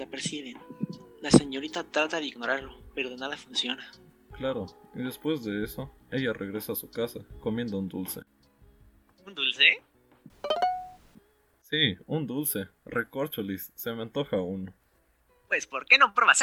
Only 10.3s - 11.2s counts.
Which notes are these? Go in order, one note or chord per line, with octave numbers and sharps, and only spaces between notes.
D5
D#5
F5
F#5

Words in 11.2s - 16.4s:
Sí, un dulce. Recorcholis, se me antoja uno. Pues, ¿por qué no pruebas